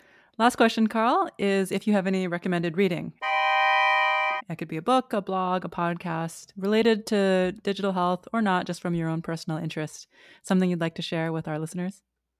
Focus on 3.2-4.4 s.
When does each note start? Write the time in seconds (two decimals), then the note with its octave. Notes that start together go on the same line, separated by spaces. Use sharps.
3.22 D#5 G5 B5 C6